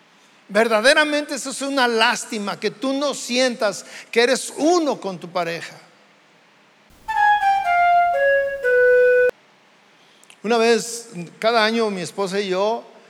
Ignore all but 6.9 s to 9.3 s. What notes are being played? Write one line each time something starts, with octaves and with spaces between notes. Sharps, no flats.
A5
G#5
G5
F5
C#5
B4